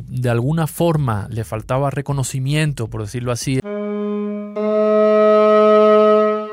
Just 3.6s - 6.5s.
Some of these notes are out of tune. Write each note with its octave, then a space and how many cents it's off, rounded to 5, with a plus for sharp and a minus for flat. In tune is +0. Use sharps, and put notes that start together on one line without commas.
G#3 -5
G#3 +45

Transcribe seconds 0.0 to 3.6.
de alguna forma le faltaba reconocimiento, por decirlo así,